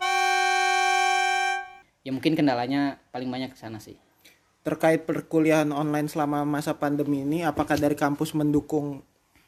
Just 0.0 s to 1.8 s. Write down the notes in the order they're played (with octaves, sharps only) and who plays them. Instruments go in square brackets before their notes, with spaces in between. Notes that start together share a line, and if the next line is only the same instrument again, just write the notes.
[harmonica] F#4 G5